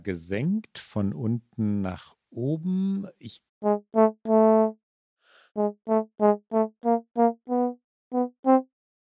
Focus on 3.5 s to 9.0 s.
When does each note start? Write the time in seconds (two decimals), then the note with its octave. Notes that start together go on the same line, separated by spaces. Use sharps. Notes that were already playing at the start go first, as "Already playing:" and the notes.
3.64 G#3
3.96 A3
4.28 A3
5.57 G#3
5.89 A3
6.21 G#3
6.53 A3
6.85 A#3
7.17 A#3
7.50 B3
8.14 B3
8.46 C4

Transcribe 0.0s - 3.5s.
gesenkt von unten nach oben. Ich